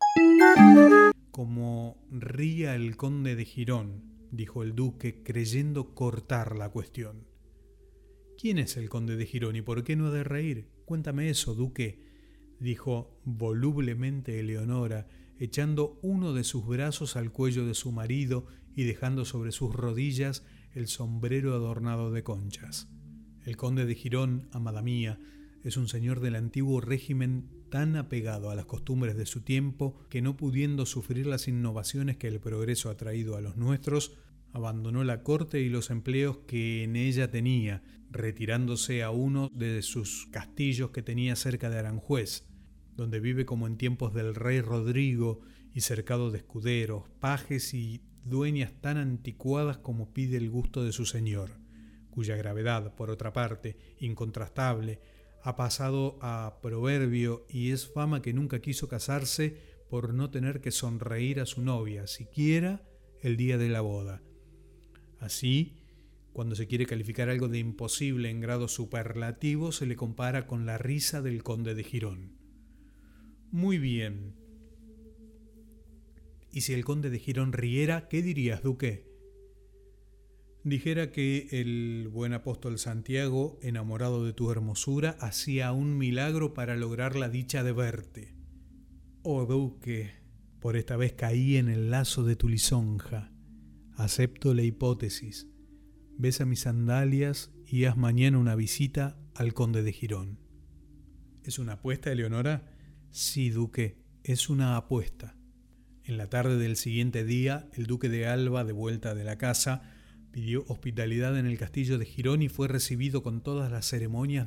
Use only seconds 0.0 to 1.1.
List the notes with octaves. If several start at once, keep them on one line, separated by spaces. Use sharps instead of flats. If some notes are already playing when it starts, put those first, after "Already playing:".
G#5
E4
F#4 A5 G6 C7
G#3 D4 G5
D5
G#4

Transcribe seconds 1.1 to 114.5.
como ría el conde de Girón, dijo el duque, creyendo cortar la cuestión. ¿Quién es el conde de Girón y por qué no ha de reír? Cuéntame eso, duque, dijo volublemente Eleonora, echando uno de sus brazos al cuello de su marido y dejando sobre sus rodillas el sombrero adornado de conchas. El conde de Girón, amada mía, es un señor del antiguo régimen tan apegado a las costumbres de su tiempo que no pudiendo sufrir las innovaciones que el progreso ha traído a los nuestros, abandonó la corte y los empleos que en ella tenía, retirándose a uno de sus castillos que tenía cerca de Aranjuez, donde vive como en tiempos del rey Rodrigo y cercado de escuderos, pajes y dueñas tan anticuadas como pide el gusto de su señor, cuya gravedad, por otra parte, incontrastable, ha pasado a proverbio y es fama que nunca quiso casarse por no tener que sonreír a su novia, siquiera el día de la boda. Así, cuando se quiere calificar algo de imposible en grado superlativo, se le compara con la risa del conde de Girón. Muy bien. ¿Y si el conde de Girón riera, qué dirías, duque? Dijera que el buen apóstol Santiago, enamorado de tu hermosura, hacía un milagro para lograr la dicha de verte. Oh duque, por esta vez caí en el lazo de tu lisonja. Acepto la hipótesis. Besa mis sandalias y haz mañana una visita al conde de Girón. ¿Es una apuesta, Eleonora? Sí, duque, es una apuesta. En la tarde del siguiente día, el duque de Alba, de vuelta de la casa, pidió hospitalidad en el castillo de Girón y fue recibido con todas las ceremonias